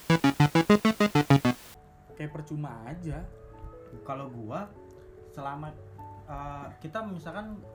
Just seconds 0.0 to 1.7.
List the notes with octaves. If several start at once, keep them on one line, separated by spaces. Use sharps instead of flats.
E3
C#3
D3
E3
G#3
A3
G#3
D3
C#3
B2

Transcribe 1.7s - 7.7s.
Kayak percuma aja. kalau gua selama uh, kita misalkan